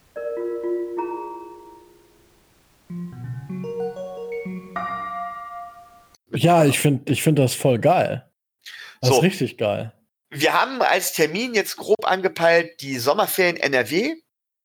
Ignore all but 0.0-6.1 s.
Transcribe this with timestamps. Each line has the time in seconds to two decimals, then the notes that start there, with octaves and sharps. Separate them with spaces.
0.16 A#4 D5
0.37 F4 A#4
0.64 F4
0.97 E4 G#4 A#5
2.90 F3
3.12 B2
3.24 C#3
3.49 F#3
3.64 A#4
3.80 F#5
3.96 C#5
4.17 A#4
4.32 C#7
4.45 F#3
4.76 F5 D6 A#6